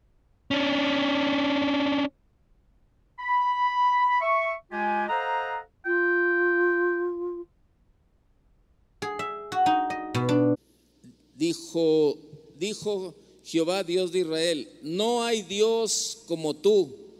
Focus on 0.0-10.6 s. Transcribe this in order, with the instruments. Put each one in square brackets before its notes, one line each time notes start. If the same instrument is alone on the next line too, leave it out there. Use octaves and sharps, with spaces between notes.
[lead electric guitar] C#4 D4
[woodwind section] B5
E5 C#6
G#3 F4 G4 G#5
A4 C5 D#5 F5 F#5 A#5
[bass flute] F4 [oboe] G5
[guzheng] G#4
E5
F#4
D#4
D#5
B2
D4